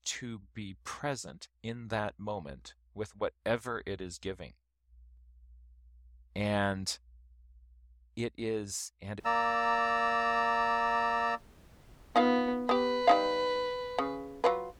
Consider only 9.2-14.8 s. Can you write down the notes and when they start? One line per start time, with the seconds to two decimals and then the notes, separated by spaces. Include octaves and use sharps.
9.25 A#3 D5 A#5 E6
12.16 B3 D#4 F4 F5
12.69 B3 G4 B4
13.07 G3 D#4 F5
13.98 C#3
14.44 F#3 F4 B4